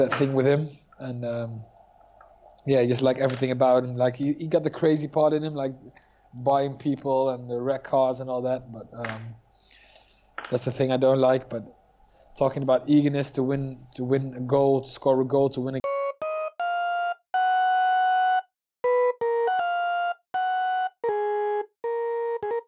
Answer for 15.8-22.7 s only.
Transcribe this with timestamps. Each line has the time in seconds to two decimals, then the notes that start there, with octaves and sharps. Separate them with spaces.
15.84 C#5
16.22 D#5
16.60 F5
17.34 F#5
18.84 B4
19.21 A#4
19.47 F#5
19.59 F5
20.34 F#5
21.04 A#4
21.09 G#4
21.84 A#4
22.43 G#4
22.51 A#4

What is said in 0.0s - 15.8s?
that thing with him, and um, yeah, just like everything about him. Like he, he got the crazy part in him, like buying people and the wreck cars and all that. But um, that's the thing I don't like. But talking about eagerness to win, to win a goal, to score a goal, to win a